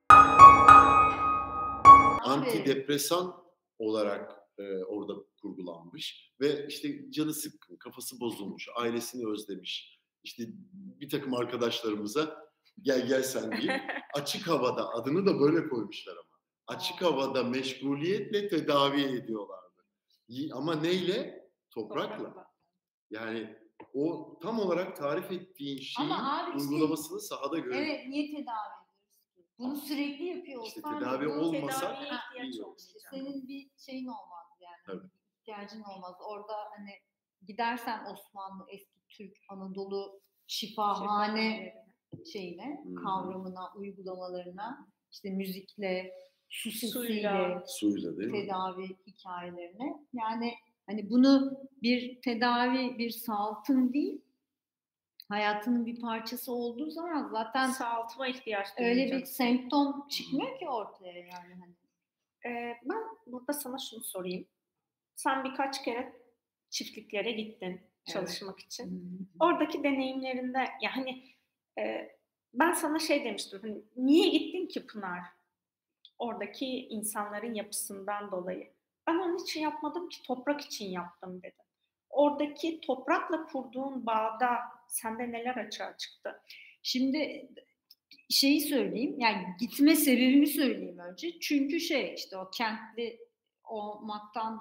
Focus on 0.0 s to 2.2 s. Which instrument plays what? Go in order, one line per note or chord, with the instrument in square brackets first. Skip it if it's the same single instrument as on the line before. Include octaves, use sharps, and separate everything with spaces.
[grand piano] D#6
C#6
D#6
C#6